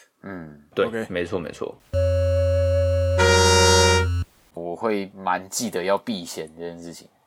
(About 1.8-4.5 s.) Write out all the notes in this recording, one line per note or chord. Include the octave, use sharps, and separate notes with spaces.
F2 C#5
F#3 G3 A#4